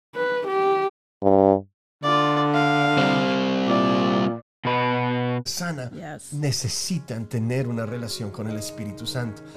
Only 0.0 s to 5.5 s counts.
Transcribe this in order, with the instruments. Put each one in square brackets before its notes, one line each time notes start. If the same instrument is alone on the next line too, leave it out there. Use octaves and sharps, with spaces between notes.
[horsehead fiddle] B4
G4
[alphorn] G2
[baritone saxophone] D3 [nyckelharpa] F4 D5
[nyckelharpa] F5
[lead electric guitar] G3 C4
[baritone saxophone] A#2 [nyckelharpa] D5
[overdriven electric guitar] B2 B4